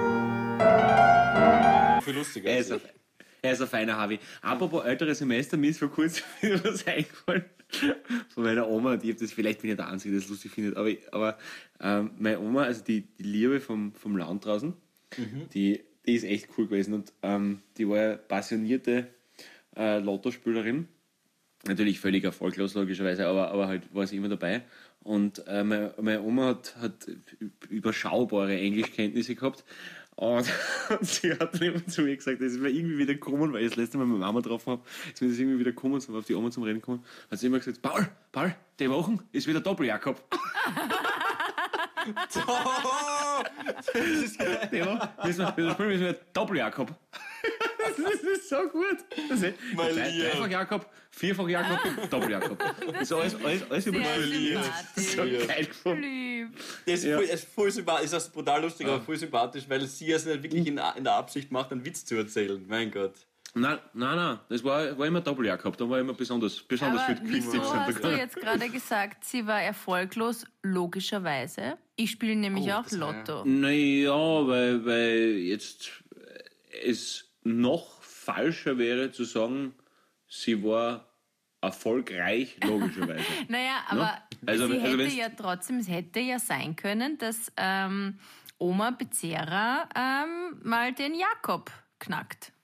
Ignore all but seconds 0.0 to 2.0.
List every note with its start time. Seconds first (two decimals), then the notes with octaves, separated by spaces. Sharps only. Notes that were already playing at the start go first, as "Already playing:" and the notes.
Already playing: A#2 G3 A#4
0.60 C2 B2 F#3 A3 E5
0.69 F5
0.78 F#5
0.88 G5
0.97 F5
1.34 D#2 D#3 G3 E5
1.45 F5
1.53 F#5
1.63 G5
1.73 G#5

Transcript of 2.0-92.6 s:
Viel lustiger. Er ist, ein, er ist ein feiner Harvey. Apropos ältere Semester, mir ist vor kurzem wieder was eingefallen von meiner Oma. Und ich hab das, vielleicht bin ich der Einzige, der das lustig findet, aber, aber ähm, meine Oma, also die, die Liebe vom, vom Land draußen, die, die ist echt cool gewesen. Und ähm, die war ja passionierte äh, Lottospielerin. Natürlich völlig erfolglos, logischerweise, aber, aber halt war sie immer dabei. Und äh, meine, meine Oma hat, hat überschaubare Englischkenntnisse gehabt. Und, sie hat dann immer zu mir gesagt, das ist mir irgendwie wieder gekommen, weil ich das letzte Mal meine Mama getroffen habe, ist mir das irgendwie wieder gekommen, so auf die Oma zum Reden gekommen, hat sie immer gesagt, Paul, Paul, die Wochen ist wieder Doppeljakob. Oh, das ist geil. Die Woche, müssen wir, das Spiel ist wieder Doppeljakob. Das ist so gut. Das ist, dreifach Jakob, vierfach Jakob, Doppeljakob. Das ist alles, alles, alles über Sehr so sympathisch. geil gefunden. Lieb. Das ist, Ja. voll, ist voll sympathisch, ist das brutal lustig, aber voll sympathisch, weil sie es nicht wirklich in, in der Absicht macht, einen Witz zu erzählen. Mein Gott. Nein, nein, nein, das war, war immer Doppeljakob, da war immer besonders, besonders Aber viel wieso hast du jetzt gerade gesagt, sie war erfolglos? Logischerweise. Ich spiele nämlich Oh, auch ja- Lotto. Naja, weil, weil jetzt es noch falscher wäre zu sagen, sie war erfolgreich, logischerweise. Naja, aber Also, sie also hätte wenn's- ja trotzdem, es hätte ja sein können, dass ähm, Oma Bezerra ähm, mal den Jakob knackt.